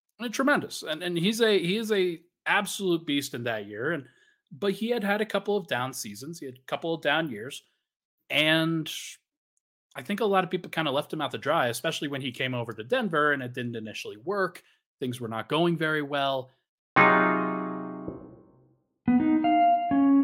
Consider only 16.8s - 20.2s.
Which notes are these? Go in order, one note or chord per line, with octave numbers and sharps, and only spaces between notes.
C3 F#3 D#4 F4 G#4
B3
D#4
F5
C#4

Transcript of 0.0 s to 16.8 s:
And tremendous, and and he's a he is a absolute beast in that year. And but he had had a couple of down seasons. He had a couple of down years, and I think a lot of people kind of left him out to dry, especially when he came over to Denver and it didn't initially work. Things were not going very well